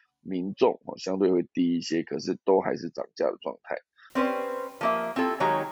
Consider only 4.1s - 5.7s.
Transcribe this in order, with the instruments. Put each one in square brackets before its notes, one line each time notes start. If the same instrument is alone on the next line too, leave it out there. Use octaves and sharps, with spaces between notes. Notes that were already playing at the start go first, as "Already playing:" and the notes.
[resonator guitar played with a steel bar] C4 C#4 B4 C5
F3 A#3 E5
C4 E4 F4 A4
D#3 F#3 G#3 G4 C#5 A#5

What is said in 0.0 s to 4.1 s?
民众哦相对会低一些，可是都还是涨价的状态。